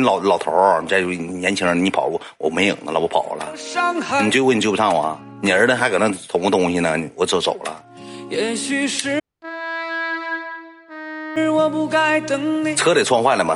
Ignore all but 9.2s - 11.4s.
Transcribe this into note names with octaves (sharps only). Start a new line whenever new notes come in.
E4
D#4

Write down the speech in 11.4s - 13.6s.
车得撞坏了吗？